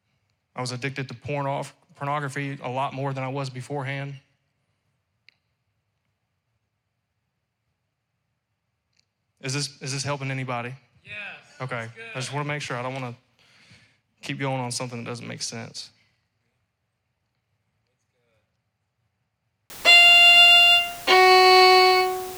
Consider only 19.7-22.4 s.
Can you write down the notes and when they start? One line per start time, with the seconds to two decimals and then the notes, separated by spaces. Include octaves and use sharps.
19.85 F5
21.07 F#4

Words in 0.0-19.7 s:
I was addicted to porn off, pornography a lot more than I was beforehand. Is this is this helping anybody? Yes. Okay. I just want to make sure. I don't want to keep going on something that doesn't make sense.